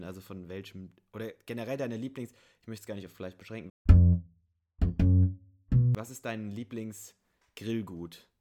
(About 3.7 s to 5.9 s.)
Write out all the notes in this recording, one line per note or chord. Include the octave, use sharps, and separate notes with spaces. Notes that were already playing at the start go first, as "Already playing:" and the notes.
F2
F2
F#2
B2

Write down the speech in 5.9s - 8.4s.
was ist dein Lieblingsgrillgut?